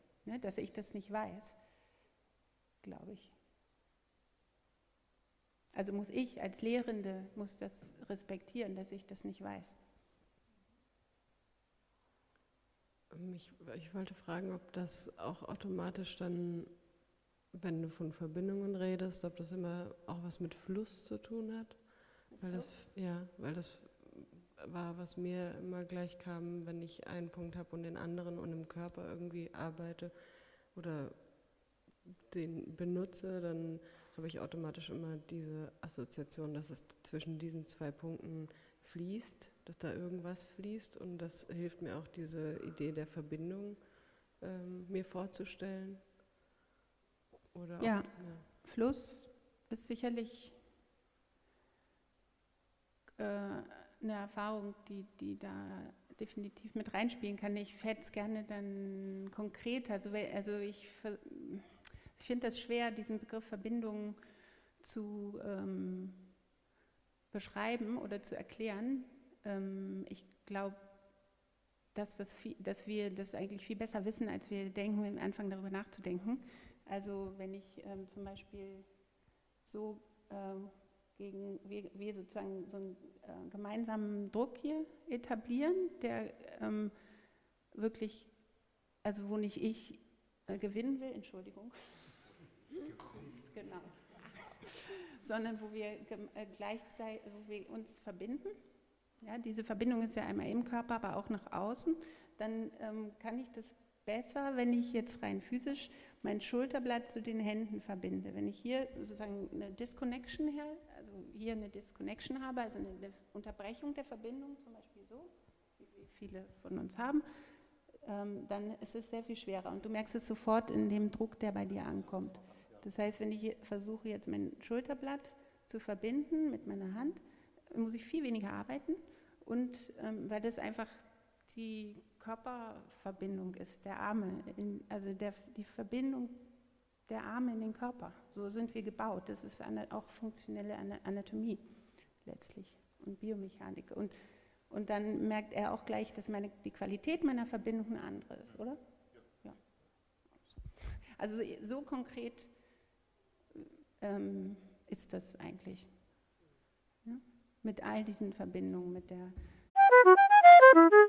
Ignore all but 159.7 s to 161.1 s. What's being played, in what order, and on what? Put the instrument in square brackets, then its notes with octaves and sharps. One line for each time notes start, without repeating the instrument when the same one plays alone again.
[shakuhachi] G5
B4
F#4
G5
G#5
F5
C5
E4
G#4